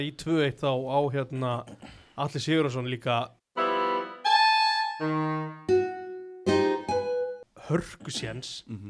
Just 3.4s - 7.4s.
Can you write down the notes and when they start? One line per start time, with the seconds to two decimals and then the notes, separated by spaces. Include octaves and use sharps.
3.58 F3 G3 B3 E4
4.25 G#5 A5
5.01 D#3
5.69 F#4
6.46 D#4 F4 G4 G#4 C5
6.88 B4 G#5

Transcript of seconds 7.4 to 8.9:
hörkusjens Mhm.